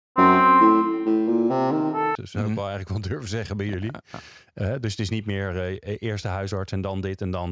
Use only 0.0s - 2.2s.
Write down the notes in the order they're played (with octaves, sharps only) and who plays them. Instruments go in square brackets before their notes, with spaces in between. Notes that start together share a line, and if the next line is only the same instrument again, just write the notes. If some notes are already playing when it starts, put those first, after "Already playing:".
[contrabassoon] F#2 [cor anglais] C4
[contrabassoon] A2
A2
A#2
C3
D#3
[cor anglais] A4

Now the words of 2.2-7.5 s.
Dat zou ik mm wel eigenlijk wel durven zeggen bij jullie. Uh, dus het is niet meer uh, eerst de huisarts en dan dit en dan